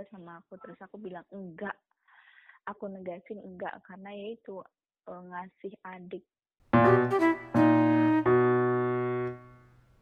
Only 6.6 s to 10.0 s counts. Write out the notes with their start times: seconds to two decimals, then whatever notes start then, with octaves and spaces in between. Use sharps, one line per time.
6.73 A#2
6.84 B2 G4
7.11 G4
7.20 E4
7.54 A#2 D#4
8.26 B2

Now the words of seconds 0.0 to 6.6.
sama aku. Terus aku bilang enggak. Aku negasin enggak. Karena ya itu eh, ngasih adik